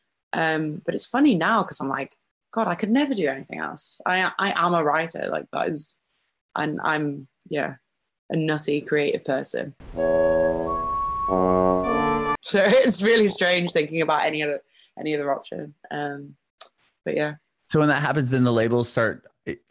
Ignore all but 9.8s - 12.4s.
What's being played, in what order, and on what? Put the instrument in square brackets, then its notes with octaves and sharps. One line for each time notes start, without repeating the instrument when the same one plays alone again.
[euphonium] E2 [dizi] C#5
[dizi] C#6
[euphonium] F#2
[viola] D3 D5 [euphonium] A#3